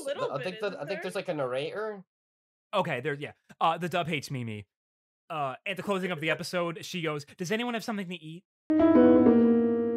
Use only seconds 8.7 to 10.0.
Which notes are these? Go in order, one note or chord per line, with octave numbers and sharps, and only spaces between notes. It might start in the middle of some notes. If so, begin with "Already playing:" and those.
Already playing: D#4
E4
B3
B3
A#3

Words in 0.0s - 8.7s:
little I bit, think that I isn't think there's like a narrator. Okay, there, yeah. Uh, the dub hates Mimi. Uh, at the closing of the episode, she goes, "Does anyone have something to eat?"